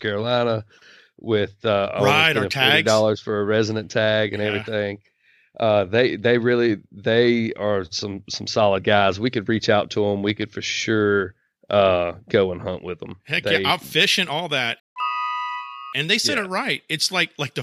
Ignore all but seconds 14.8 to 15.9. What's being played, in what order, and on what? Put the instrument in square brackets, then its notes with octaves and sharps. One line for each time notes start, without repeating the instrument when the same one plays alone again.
[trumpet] B5 [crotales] C#6 D#6 E7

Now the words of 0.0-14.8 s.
carolina with uh Right, or tags. dollars for a resident tag and Yeah. everything uh, they they really they are some some solid guys. We could reach out to them. We could for sure uh, go and hunt with them. Heck They- yeah, out fishing, all that.